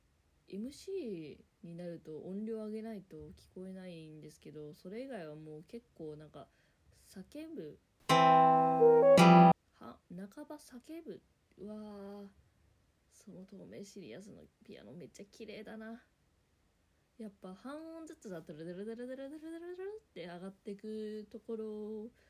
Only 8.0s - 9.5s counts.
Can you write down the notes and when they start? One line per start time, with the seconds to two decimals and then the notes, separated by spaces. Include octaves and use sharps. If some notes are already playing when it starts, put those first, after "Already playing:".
8.09 E3 C4
8.79 A#4
9.02 C#5
9.17 E3 F3 G3 G#4